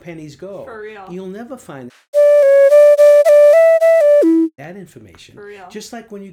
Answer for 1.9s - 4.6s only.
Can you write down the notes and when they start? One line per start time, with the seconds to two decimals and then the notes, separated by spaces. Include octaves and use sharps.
2.15 D5
2.43 C#5
2.70 D5
2.98 D5
3.25 E5
3.29 D5
3.53 E5
3.81 E5
4.01 D5
4.23 E4